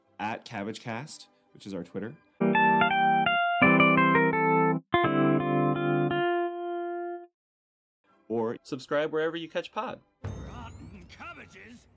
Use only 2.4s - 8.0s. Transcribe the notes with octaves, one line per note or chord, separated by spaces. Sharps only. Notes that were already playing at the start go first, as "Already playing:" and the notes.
Already playing: E3 G3 A#3
A5
F5
G5
F5
E3 G3 C4 D5
D5
C5
A#4
A4
F4
D3 G3 C4 E4
F4
F4
F4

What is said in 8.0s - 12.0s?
or Subscribe wherever you catch pod. Rotten cabbages?